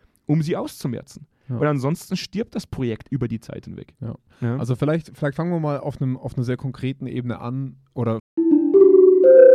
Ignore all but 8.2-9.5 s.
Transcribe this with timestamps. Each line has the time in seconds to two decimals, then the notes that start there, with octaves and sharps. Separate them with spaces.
8.37 E4
8.51 D4
8.74 G4
8.81 F#4
9.24 C5
9.37 B4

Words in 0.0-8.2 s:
um sie auszumerzen. Ja. Und ansonsten stirbt das Projekt über die Zeit hinweg. Ja. Ja. Also vielleicht, vielleicht fangen wir mal auf, einem, auf einer sehr konkreten Ebene an oder